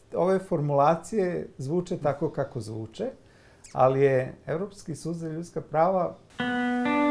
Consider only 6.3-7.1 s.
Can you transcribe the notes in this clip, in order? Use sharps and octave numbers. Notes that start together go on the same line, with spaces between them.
B3
D4